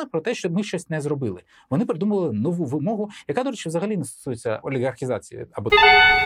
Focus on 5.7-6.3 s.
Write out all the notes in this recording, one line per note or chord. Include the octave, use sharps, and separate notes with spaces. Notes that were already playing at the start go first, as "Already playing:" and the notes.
G#4
A5
F#5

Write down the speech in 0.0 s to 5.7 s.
про те, що ми щось не зробили. Вони придумали нову вимогу, яка, до речі, взагалі не стосується олігархізації або